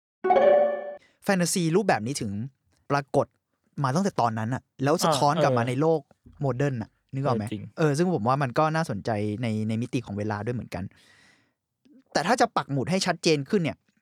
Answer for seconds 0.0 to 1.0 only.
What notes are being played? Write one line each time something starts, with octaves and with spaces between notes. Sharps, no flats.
F#4
F#5
C#5
D5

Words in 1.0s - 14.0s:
แฟนตาซีรูปแบบนี้ถึงปรากฏมาตั้งแต่ตอนนั้นอะแล้วสะท้อนกลับมาในโลก modern อะนึกออกไหมจริงเออซึ่งผมว่ามันก็น่าสนใจ ในในมิติของเวลาด้วยเหมือนกันแต่ถ้าจะปักหมุดให้ชัดเจนขึ้นเนี่ย